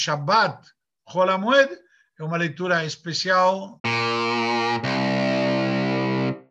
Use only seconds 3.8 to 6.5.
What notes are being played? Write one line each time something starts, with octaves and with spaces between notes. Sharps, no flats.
A#2
C2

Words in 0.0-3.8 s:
Shabbat, Holamoed, é uma leitura especial,